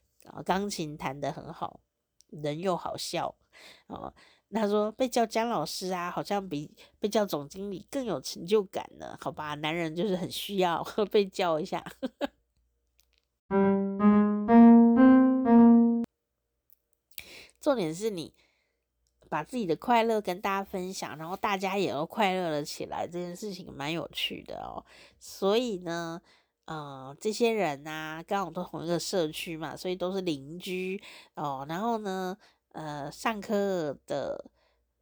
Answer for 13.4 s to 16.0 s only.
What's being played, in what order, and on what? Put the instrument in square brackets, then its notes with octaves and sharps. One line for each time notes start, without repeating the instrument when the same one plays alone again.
[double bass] G3
G#3
A#3
C4
A#3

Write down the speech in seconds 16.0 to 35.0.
重点是你把自己的快乐跟大家分享，然后大家也都快乐了起来，这件事情蛮有趣的哦。所以呢，呃，这些人啊，刚好都同一个社区嘛，所以都是邻居哦。然后呢，呃，上课的。